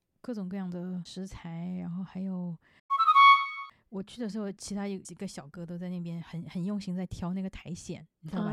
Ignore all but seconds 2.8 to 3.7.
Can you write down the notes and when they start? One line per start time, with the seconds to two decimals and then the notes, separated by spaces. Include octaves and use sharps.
2.91 C#6
2.98 E6
3.06 D#6
3.14 C#6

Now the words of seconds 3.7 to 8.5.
我去的时候，其他有几个小哥都在那边很很用心在挑那个苔藓，你知道吧？